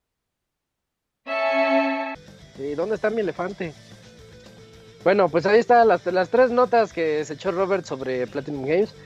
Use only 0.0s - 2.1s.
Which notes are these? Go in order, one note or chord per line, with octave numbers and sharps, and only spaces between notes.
C#4 E5 G#5 A5 B6 C#7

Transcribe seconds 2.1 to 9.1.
Sí, ¿dónde está mi elefante? Bueno, pues ahí están las, las tres notas que se echó Robert sobre Platinum Games